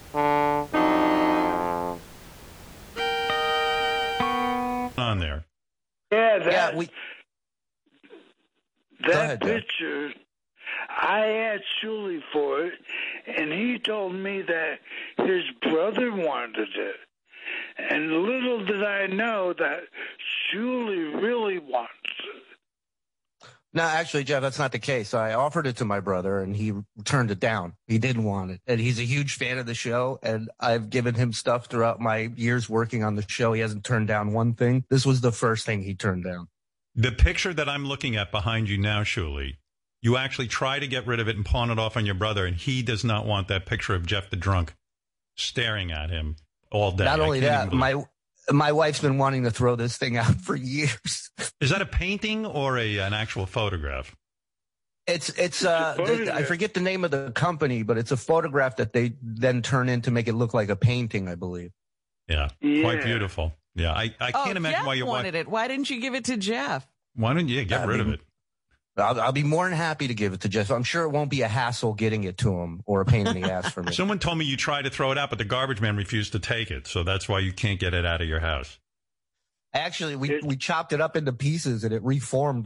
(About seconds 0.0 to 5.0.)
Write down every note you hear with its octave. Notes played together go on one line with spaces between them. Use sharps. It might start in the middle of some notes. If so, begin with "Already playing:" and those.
D3
F2 F#3 D4 D#4
A#4 G5
D#5
B3 C#6